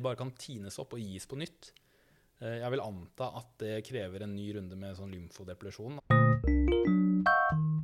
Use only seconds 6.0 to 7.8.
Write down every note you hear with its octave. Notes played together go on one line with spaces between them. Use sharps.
A#2 D3 A3 C5 D#6 A#6
C2 D4
F4 A#4
F#3 D4
D#5 F5 F#5 C#6 E6 G6
D#3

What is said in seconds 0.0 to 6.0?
bare kan tines opp og gis på nytt. Eh, Jeg vil anta at det krever en ny runde med sånn lymfodepresjon,